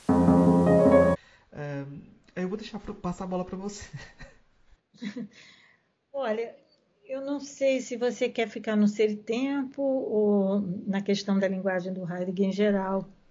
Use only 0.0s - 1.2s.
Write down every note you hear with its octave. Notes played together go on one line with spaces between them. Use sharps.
F2
F2
F2
C#3 D#5
C#5
F2
C#5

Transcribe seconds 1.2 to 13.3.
É, eu vou deixar pra, passar a bola para você. Olha, eu não sei se você quer ficar no ser e tempo ou na questão da linguagem do Heidegger em geral.